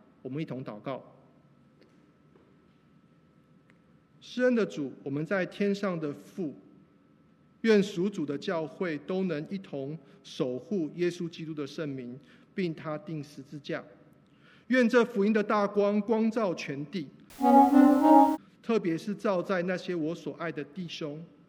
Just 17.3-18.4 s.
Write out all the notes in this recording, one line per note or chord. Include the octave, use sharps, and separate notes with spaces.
B3 C#4
C4 D4
C#4 D#4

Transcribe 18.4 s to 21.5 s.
特别是照在那些我所爱的弟兄、